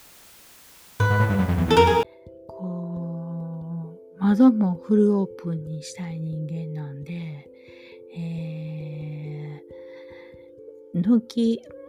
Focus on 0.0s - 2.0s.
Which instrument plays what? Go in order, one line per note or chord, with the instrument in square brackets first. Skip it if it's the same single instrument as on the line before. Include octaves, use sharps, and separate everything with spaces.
[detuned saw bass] G#2 [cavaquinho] B4
[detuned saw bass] G#2
A2
G2
F#2
F2
E2
E2
[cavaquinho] A4
[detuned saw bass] F2 [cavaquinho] A#4
[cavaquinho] G#4